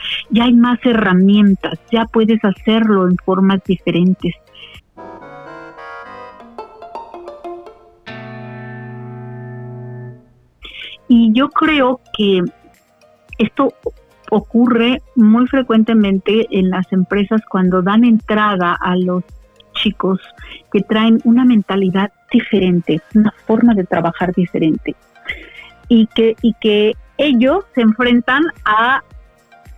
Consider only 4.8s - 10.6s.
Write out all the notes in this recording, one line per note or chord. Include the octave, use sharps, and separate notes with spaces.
G#2 F#3 G3 B3 E4
D3 B3 C#4 F#5
D#3 E4 A#4 C5 F#6
A#4 C#5 D#5 F5 G5 B5
G2 B3 C5 D#5 B5
A#3
A4
F5
A#5
F4
D5
F4
A4
B2 A3